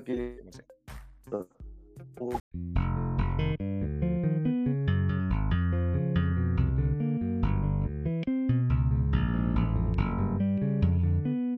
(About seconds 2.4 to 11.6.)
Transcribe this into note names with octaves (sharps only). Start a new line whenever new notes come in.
F2
F1
F2
F1
D#3
G2
D2
F3
D#3
B3
C#3
F#2
F#2
G#1
F2
F3
C#3
F2
B2
C2
D3
A#3
F#2
G1
D3
D2
E3
C4
B2
C#2
G#2
A#1
G#2
A1
F2
F#1
G2
G3
C#3
F2
D3
B3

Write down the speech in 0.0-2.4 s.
que, no sé, un